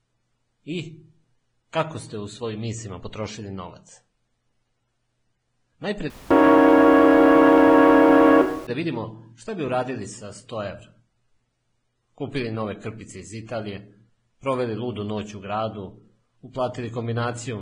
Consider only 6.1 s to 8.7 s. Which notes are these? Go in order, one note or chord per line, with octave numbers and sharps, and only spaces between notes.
C#4 D#4 E4 F#4 A#4 C#5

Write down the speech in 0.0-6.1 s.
I kako ste u svojim mislima potrošili novac? Najprije